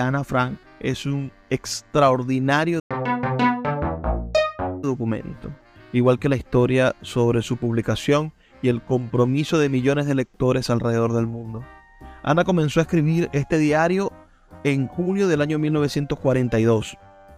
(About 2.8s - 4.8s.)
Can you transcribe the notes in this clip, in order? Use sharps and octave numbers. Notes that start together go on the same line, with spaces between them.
C3
B3
C3
B3
D3
E2
A#1
D#5
F#2